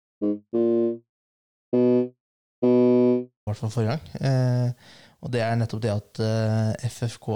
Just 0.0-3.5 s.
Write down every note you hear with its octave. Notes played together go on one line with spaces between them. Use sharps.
G#2
A#2
B2
B2